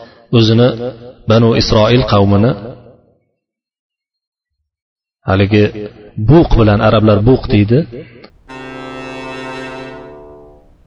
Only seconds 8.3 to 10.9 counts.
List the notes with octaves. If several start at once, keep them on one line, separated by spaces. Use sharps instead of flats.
D2 C3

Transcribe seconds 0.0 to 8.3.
o'zini banu isroil qavmini haligi buq bilan arablar buq deydi.